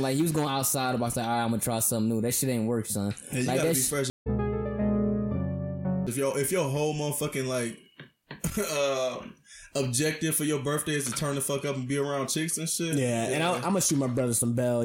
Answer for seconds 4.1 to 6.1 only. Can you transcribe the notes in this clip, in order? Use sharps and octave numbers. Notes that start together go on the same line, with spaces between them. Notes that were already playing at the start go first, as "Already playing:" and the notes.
C#2 B2 G#3 A4
G#4
A4
D5
C#2 B2 G#3 D#5
F2 C#3 F#3 D5
C#3 F#3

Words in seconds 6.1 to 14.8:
If your if your whole motherfucking like uh, objective for your birthday is to turn the fuck up and be around chicks and shit. Yeah, and I, I'm gonna shoot my brother some bell.